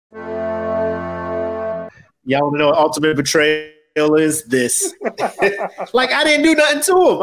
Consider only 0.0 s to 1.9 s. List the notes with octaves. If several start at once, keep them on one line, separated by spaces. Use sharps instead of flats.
F2 A3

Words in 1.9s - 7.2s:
Y'all want to know what ultimate betrayal is? This. like, I didn't do nothing to him.